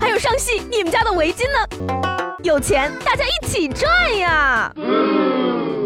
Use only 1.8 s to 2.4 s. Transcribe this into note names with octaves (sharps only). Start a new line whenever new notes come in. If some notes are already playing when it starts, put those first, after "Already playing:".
Already playing: F#2
C4
F#4
F3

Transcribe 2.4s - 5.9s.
有钱，大家一起赚呀！